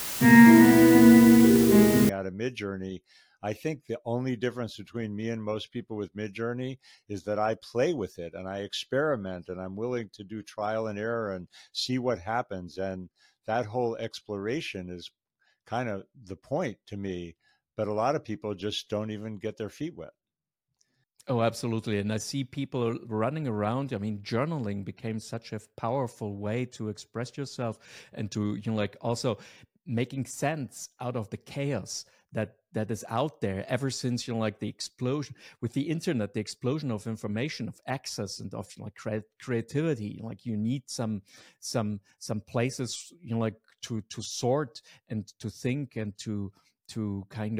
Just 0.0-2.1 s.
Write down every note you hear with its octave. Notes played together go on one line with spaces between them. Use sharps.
B2 A#3
E4
B3
E4
A#3
E4
G4
G#3 G4
B2